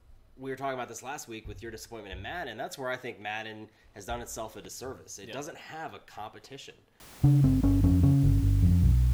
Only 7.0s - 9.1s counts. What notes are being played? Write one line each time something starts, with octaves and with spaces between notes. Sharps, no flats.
C#3 D4
G1 C4
G1 C#4
F2 C#4
C#3 C#4
G1
G1
F2
B1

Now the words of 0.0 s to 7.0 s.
we were talking about this last week with your disappointment in Madden. That's where I think Madden has done itself a disservice. It Yeah. doesn't have a competition.